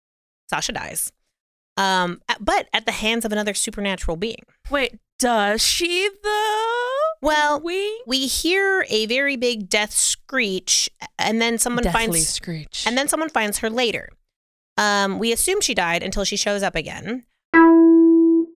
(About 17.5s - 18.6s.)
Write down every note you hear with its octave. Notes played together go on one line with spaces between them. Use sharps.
E4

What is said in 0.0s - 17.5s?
Sasha dies. Um, but at the hands of another supernatural being. Wait, does she though? Well, we we hear a very big death screech, and then someone Deathly finds screech. and then someone finds her later. Um, we assume she died until she shows up again.